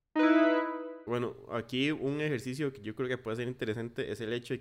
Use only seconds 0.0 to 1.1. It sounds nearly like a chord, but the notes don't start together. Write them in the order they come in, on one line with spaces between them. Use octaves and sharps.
D#4 B4 E4